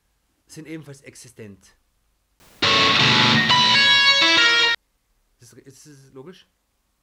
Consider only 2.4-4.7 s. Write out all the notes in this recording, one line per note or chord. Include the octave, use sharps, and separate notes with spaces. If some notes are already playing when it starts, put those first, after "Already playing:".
F#2 A3
D2 B2
B1 B5
C#5
E4
A#4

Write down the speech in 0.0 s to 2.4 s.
sind ebenfalls existent.